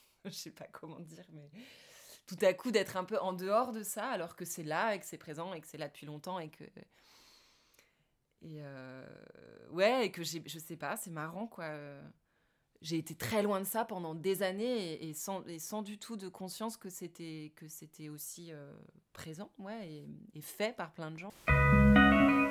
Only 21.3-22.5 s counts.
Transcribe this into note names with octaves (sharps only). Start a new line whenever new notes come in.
C#2 B4 D#5
G#3
C#4 D#5 F#5
C#5 E5
C#4
B4 D#5